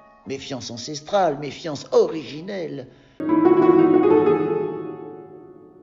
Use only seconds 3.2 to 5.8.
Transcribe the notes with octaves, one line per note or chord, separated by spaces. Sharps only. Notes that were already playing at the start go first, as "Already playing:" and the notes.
Already playing: C#4 D#4
E4
F#4
E4
F#4
D#4
F#4
G#4
A4
G#4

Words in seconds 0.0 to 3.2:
méfiance ancestrale, méfiance originelle,